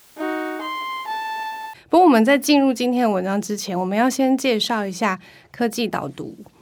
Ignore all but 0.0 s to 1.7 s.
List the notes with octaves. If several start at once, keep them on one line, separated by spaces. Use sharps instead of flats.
D#4 F#4
C6
A5